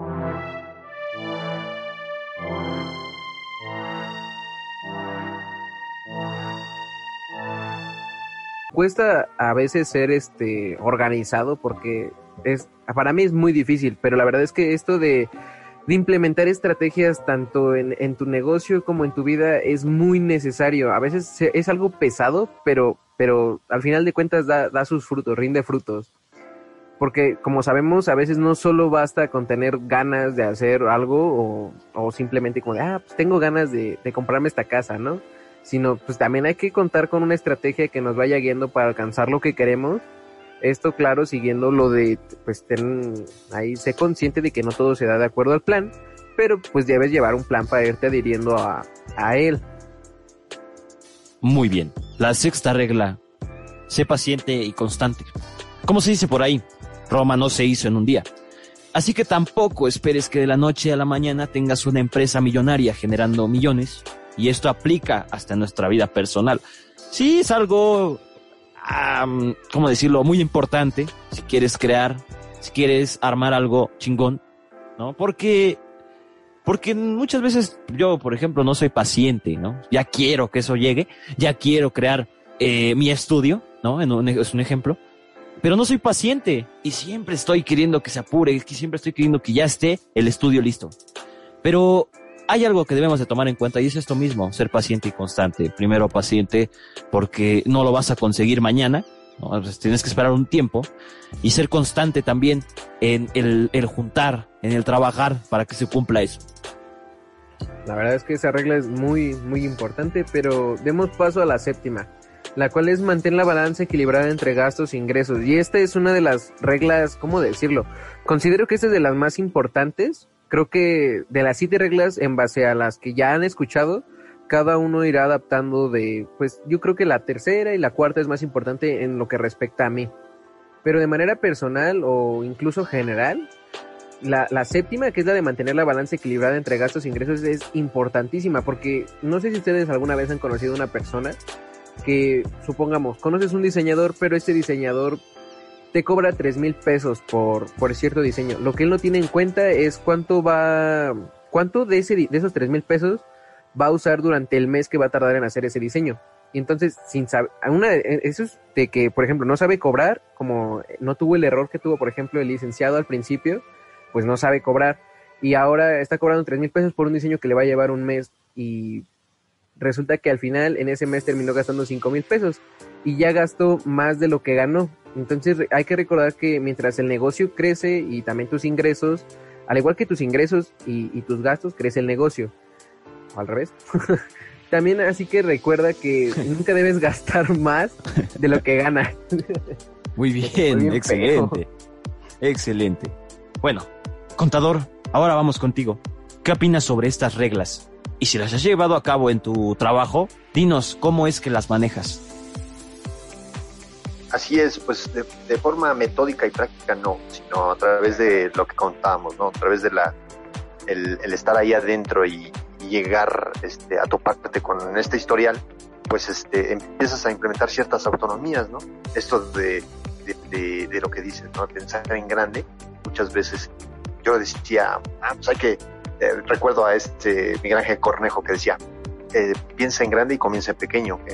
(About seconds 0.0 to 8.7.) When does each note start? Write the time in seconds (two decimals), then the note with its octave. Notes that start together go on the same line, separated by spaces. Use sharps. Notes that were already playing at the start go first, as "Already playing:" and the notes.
Already playing: F2 C3 E3
0.20 E5
0.82 D5
1.12 A2 E3
2.36 F2 C3 E3 C6
3.59 A2 E3 A#5
4.82 G2 E3
6.04 A2 E3 A#5
7.27 A2 E3 A5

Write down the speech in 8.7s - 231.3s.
cuesta a veces ser este organizado porque es para mí es muy difícil, pero la verdad es que esto de de implementar estrategias tanto en, tu negocio como en tu vida es muy necesario. A veces es algo pesado, pero, pero al final de cuentas da, da sus frutos, rinde frutos. Porque como sabemos, a veces no solo basta con tener ganas de hacer algo o, o simplemente como de, ah, pues tengo ganas de, de comprarme esta casa, ¿no? Sino pues también hay que contar con una estrategia que nos vaya guiando para alcanzar lo que queremos esto, claro, siguiendo lo de, pues, ten, ahí sé consciente de que no todo se da de acuerdo al plan, pero pues debes llevar un plan para irte adhiriendo a, a él. Muy bien. La sexta regla, sé paciente y constante. Como se dice por ahí, Roma no se hizo en un día. Así que tampoco esperes que de la noche a la mañana tengas una empresa millonaria generando millones. Y esto aplica hasta en nuestra vida personal. Sí, es algo ¿cómo decirlo? Muy importante si quieres crear, si quieres armar algo chingón, ¿no? Porque, porque muchas veces yo, por ejemplo, no soy paciente, ¿no? Ya quiero que eso llegue, ya quiero crear eh, mi estudio, ¿no? es un ejemplo. Pero no soy paciente y siempre estoy queriendo que se apure, siempre estoy queriendo que ya esté el estudio listo. Pero hay algo que debemos de tomar en cuenta y es esto mismo, ser paciente y constante. Primero paciente porque no lo vas a conseguir mañana, tienes que esperar un tiempo y ser constante también en el, el juntar, en el trabajar para que se cumpla eso. La verdad es que esa regla es muy, muy importante, pero demos paso a la séptima, la cual es mantener la balanza equilibrada entre gastos e ingresos. Y esta es una de las reglas, ¿cómo decirlo? Considero que esta es de las más importantes. Creo que de las siete reglas, en base a las que ya han escuchado, cada uno irá adaptando de, pues yo creo que la tercera y la cuarta es más importante en lo que respecta a mí. Pero de manera personal o incluso general, la, la, séptima, que es la de mantener la balanza equilibrada entre gastos e ingresos, es importantísima porque no sé si ustedes alguna vez han conocido una persona que, supongamos, conoces un diseñador, pero este diseñador te cobra tres mil pesos por, por cierto diseño. Lo que él no tiene en cuenta es cuánto va, cuánto de, ese, de esos tres mil pesos va a usar durante el mes que va a tardar en hacer ese diseño. Y entonces, sin saber, una, eso es de que, por ejemplo, no sabe cobrar, como no tuvo el error que tuvo, por ejemplo, el licenciado al principio, pues no sabe cobrar. Y ahora está cobrando tres mil pesos por un diseño que le va a llevar un mes y resulta que al final en ese mes terminó gastando cinco mil pesos y ya gastó más de lo que ganó. Entonces hay que recordar que mientras el negocio crece y también tus ingresos, al igual que tus ingresos y, y tus gastos, crece el negocio. O al revés. también así que recuerda que nunca debes gastar más de lo que ganas. Muy bien, bien excelente. Excelente. Bueno, contador, ahora vamos contigo. ¿Qué opinas sobre estas reglas? Y si las has llevado a cabo en tu trabajo, dinos cómo es que las manejas. Así es, pues de, forma metódica y práctica no, sino a través de lo que contábamos, ¿no? A través de la el, estar ahí adentro y, llegar este, a toparte con este historial, pues este, empiezas a implementar ciertas autonomías, ¿no? Esto de, de lo que dices, ¿no? Pensar en grande. Muchas veces yo decía, ah, pues hay que, eh, recuerdo a este Miguel Ángel Cornejo que decía, eh, piensa en grande y comienza en pequeño.